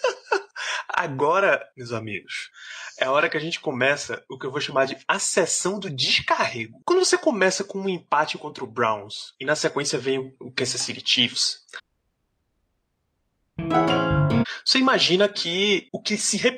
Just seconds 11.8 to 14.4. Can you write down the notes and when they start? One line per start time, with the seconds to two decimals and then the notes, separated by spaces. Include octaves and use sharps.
13.59 E3
13.70 E4 G#4 C#5 E5 F#5
13.87 A2 C#4 C5 F5 F7
14.10 G1
14.30 G#2 C3 A#3